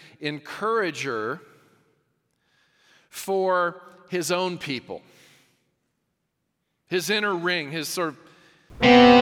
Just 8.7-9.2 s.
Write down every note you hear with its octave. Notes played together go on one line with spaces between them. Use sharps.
C3 B3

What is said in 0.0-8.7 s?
encourager for his own people. His inner ring, his sort of